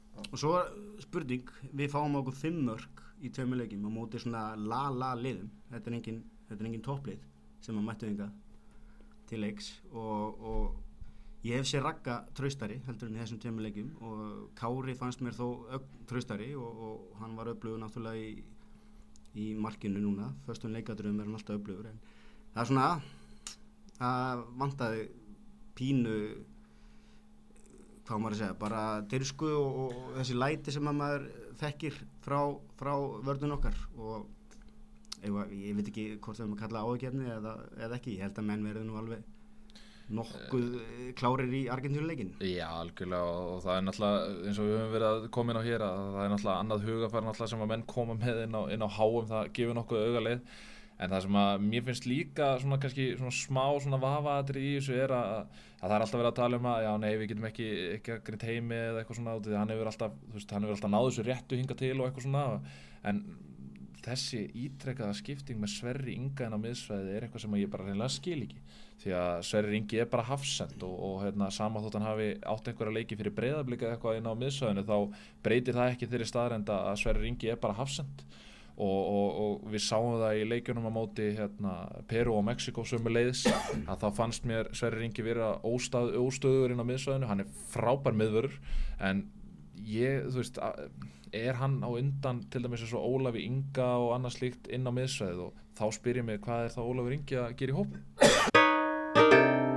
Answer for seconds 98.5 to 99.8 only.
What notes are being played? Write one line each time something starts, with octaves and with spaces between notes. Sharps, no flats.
D#4 B4 C#5
D4 D#4 A#4
C3 A4 G5